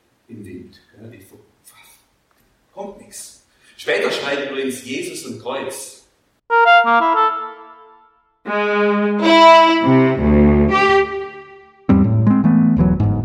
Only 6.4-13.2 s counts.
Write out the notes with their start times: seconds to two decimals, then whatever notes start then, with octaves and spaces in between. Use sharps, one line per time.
6.51 A#4
6.66 F5
6.86 A#3
7.01 E4
7.15 A4
8.46 G#3
9.24 E4
9.83 C3
10.22 D2
10.71 G4
11.89 E2 G#2 G3 C4
12.04 A2
12.27 G#3 C4
12.44 E3 A3 B3
12.77 E1 B1 E3 F#3
13.00 G1 G#2